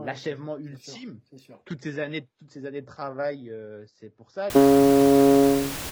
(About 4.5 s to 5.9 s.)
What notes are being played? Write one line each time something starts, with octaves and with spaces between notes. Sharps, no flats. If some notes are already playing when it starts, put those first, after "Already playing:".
C#3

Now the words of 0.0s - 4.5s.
l'achèvement ultime. Sûr, Toutes ces années, toutes ces années de travail, euh, c'est pour ça.